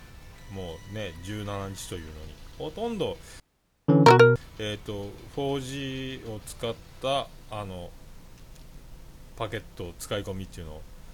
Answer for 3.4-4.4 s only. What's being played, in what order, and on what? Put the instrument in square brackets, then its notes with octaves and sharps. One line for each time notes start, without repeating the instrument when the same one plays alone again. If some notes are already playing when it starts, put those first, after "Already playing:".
[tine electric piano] D3 E3 C#4
[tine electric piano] B2 [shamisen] F#4 A4 A#4
[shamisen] A#4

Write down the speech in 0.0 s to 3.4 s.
もうね17日というのに。ほとんど